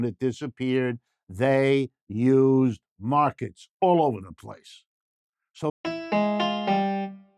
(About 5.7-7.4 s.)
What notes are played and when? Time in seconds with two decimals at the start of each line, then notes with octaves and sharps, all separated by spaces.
5.85 E4
6.12 G#3
6.40 F4
6.68 G3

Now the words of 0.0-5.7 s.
it disappeared, they used markets all over the place. So